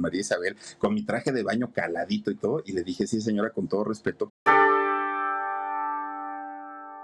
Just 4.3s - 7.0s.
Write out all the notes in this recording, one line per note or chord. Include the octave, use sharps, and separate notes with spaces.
D4 G4 A4 D5